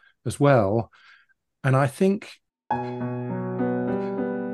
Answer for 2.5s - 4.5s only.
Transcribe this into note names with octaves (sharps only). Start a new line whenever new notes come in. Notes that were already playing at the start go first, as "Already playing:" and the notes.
B2 G#5
B2
F#3
B3
G3
B3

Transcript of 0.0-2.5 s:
as well. And I think